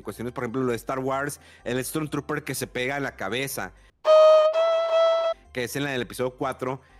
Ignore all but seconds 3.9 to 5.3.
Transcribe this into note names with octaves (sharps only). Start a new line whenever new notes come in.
D#5
E5
E5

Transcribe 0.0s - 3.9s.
cuestiones, por ejemplo, lo de Star Wars, el Stormtrooper que se pega en la cabeza,